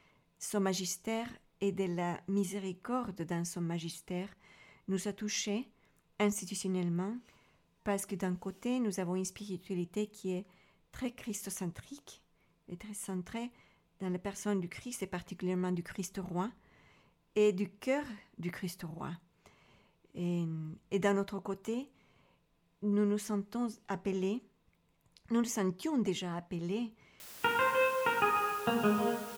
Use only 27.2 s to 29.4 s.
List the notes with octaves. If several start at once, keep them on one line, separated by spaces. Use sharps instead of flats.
A#4
C5
C5
A#4
G#4
G#4
A#3
G#3
A#3